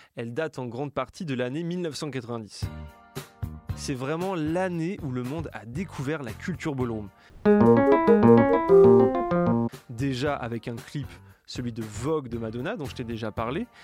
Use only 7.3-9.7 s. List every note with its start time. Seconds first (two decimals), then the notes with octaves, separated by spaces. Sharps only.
7.45 G#3 G#4
7.61 A#2
7.66 A#4
7.77 C#4
7.87 G#4
7.92 E4
8.07 G#3 A#4
8.23 A#2 A#4
8.38 C#4
8.49 A#4
8.53 E4
8.69 F3 G4
8.84 A#2
9.00 C4
9.15 F4
9.31 F3
9.46 A#2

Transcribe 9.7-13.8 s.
Déjà avec un clip, celui de Vogue de Madonna dont je t'ai déjà parlé,